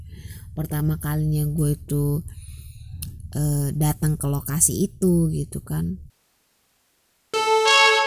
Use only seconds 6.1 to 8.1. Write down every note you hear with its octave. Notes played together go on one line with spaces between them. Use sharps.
A4
C#5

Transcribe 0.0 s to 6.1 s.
pertama kalinya gue itu uh, datang ke lokasi itu gitu kan.